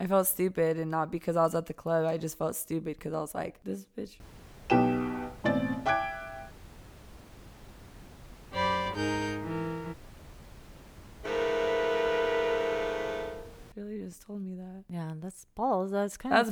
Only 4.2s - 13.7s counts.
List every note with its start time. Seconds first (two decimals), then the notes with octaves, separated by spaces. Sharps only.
4.70 B1 B2 G4 B4 G5 E7
5.44 A1 B2 C4 D5 A6
5.86 E5 G5 D6 F#6 G#6 D7
8.53 F#2 G4 C5 D5 B5
8.95 G#2 D#4 G#4 A#4 G6
9.43 E3 A#4
11.25 G#2 F3 A3 A#4 B4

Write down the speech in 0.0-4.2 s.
felt stupid, and not because I was at the club. I just felt stupid because I was like, this bitch